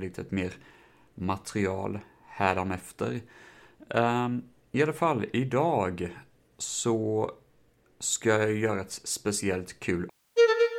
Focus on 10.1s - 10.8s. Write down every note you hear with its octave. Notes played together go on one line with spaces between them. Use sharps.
A#4
A4
A#4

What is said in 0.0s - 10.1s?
lite mer material hädanefter. Um, ehm, I alla fall, idag så ska jag göra ett speciellt kul